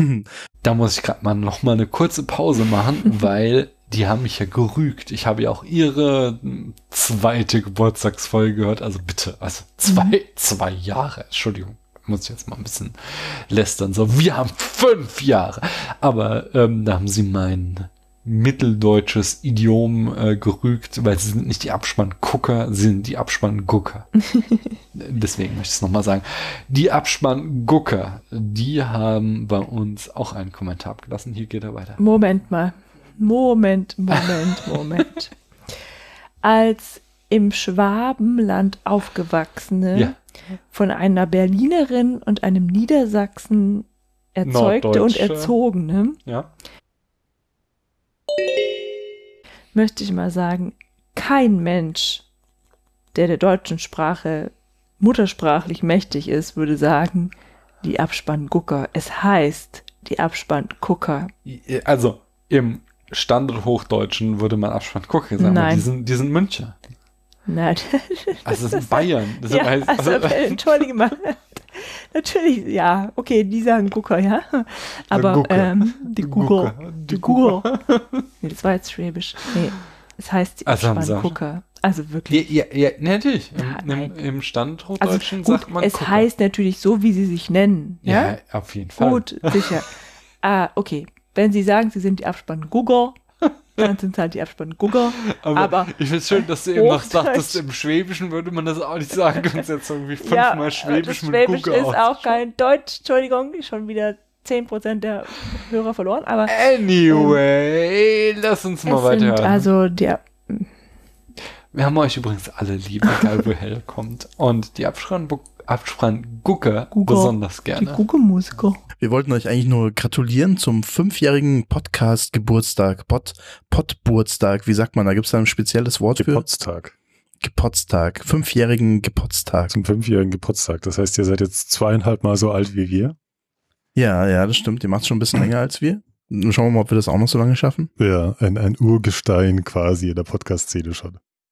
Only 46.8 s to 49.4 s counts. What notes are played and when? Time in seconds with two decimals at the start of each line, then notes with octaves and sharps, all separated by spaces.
48.29 D5
48.38 F#4
48.48 C5
48.57 G#4